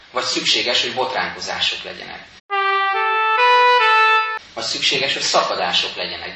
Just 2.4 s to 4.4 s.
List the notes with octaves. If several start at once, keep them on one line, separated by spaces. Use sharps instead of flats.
G4
A4
B4
A4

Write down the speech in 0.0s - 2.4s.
Vagy szükséges, hogy botránkozások legyenek.